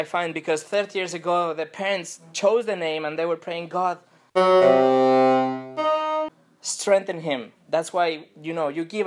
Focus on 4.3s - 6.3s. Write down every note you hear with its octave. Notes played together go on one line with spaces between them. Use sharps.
F#3
C3
D#4